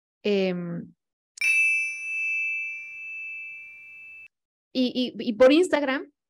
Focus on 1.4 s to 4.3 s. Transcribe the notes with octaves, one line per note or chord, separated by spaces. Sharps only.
D7 E7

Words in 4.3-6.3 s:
y, y, por Instagram,